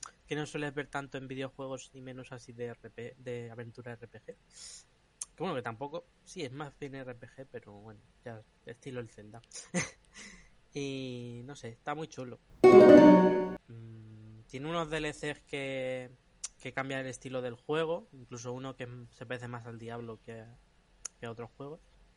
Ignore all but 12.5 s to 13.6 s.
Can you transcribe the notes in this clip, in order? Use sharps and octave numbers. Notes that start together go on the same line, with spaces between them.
F#4
G#3
D#4
D4
F#3